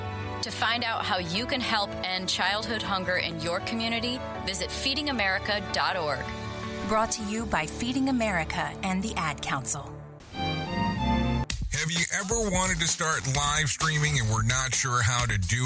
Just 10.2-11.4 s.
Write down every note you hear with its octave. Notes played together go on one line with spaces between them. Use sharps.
F2 D#3 G5
A1 G2 F3 A#5
C2 A#2 F3 A5